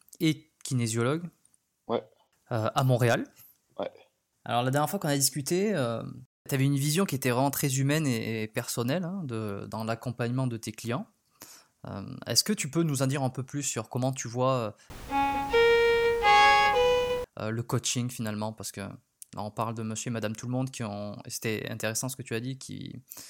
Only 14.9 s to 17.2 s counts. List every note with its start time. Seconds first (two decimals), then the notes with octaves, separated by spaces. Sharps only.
15.10 C#4
15.51 A#4
16.23 G#4 C#5
16.74 B4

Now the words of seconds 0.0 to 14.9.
et kinésiologue ouais. à Montréal. Ouais. Alors, la dernière fois qu'on a discuté, tu avais une vision qui était vraiment très humaine et, personnelle hein, de, dans l'accompagnement de tes clients. Euh, est-ce que tu peux nous en dire un peu plus sur comment tu vois